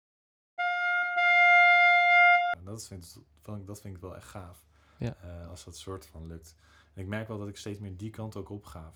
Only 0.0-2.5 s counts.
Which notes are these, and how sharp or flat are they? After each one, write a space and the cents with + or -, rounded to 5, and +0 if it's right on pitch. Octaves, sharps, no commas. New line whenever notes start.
F5 +25
F5 +15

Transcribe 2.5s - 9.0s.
En Dat vind, vind ik, dat vind ik wel echt gaaf. Ja. Eh, als dat soort van lukt. En ik merk wel dat ik steeds meer die kant ook op ga.